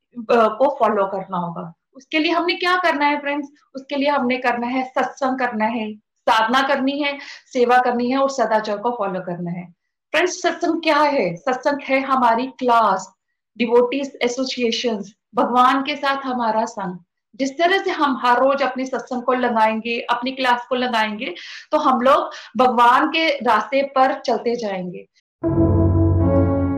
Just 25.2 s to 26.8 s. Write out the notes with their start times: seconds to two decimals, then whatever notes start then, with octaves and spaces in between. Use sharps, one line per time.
25.43 F#1 D2 E4
26.19 F2 C#4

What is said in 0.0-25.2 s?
को फॉलो करना होगा। उसके लिए हमने क्या करना है फ्रेंड्स उसके लिए हमने करना है सत्संग करना है, साधना करनी है, सेवा करनी है और सदाचार को फॉलो करना है। फ्रेंड्स सत्संग क्या है? सत्संग है हमारी क्लास डिवोटीज एसोसिएशन भगवान के साथ हमारा संग। जिस तरह से हम हर रोज अपने सत्संग को लगाएँगे, अपनी क्लास को लगाएँगे तो हम लोग भगवान के रास्ते पर चलते जाएँगे।